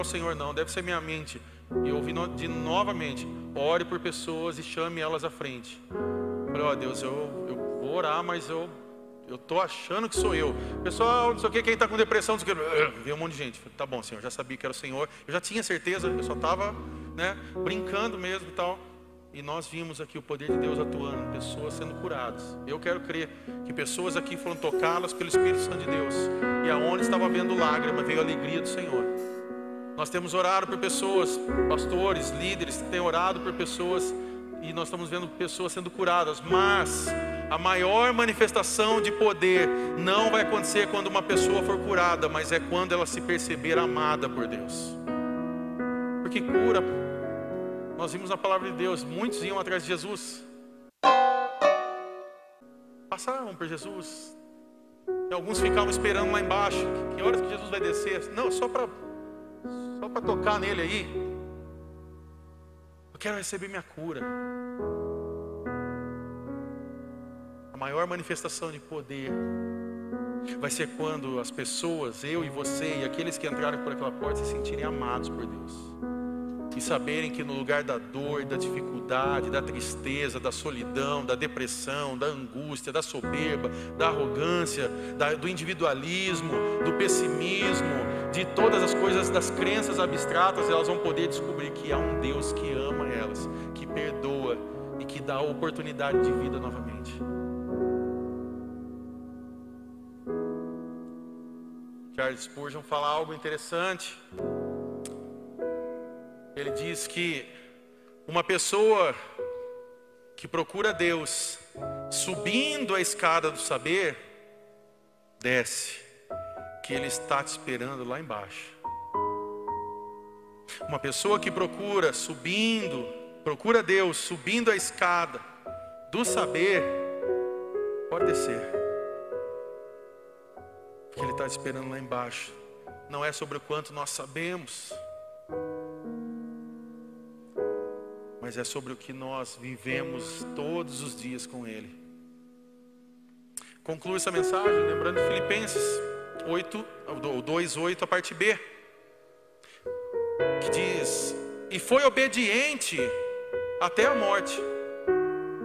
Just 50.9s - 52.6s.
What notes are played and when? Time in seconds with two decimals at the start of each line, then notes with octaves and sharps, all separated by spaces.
51.03 B3 C5 C#5 G5
51.61 F#4 D5 D#5